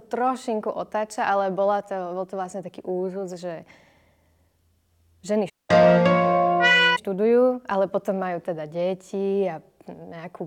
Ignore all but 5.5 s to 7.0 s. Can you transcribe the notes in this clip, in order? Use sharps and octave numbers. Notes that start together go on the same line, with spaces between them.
F3 A#3 D#5
F4 C#5
B4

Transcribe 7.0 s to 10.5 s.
študujú, ale potom majú teda deti a nejakú